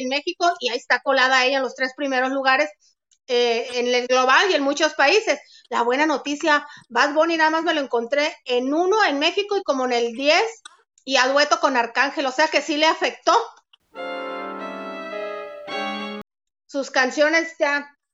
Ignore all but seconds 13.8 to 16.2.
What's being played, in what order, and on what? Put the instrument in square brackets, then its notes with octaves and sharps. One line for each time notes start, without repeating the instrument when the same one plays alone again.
[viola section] G3 D#4 [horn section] C#4 F4 A4 [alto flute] C5 [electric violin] F5
[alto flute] C4 [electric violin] E5
[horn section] G#4 D#5 [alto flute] D5
[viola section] G#3 D4 G#4 [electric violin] C#5 C#6 [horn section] E5 G5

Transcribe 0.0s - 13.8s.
en México, y ahí está colada ella en los tres primeros lugares, eh, en el global y en muchos países. La buena noticia, Bad Bunny nada más me lo encontré en uno en México y como en el 10 y a dueto con Arcángel, o sea que sí le afectó.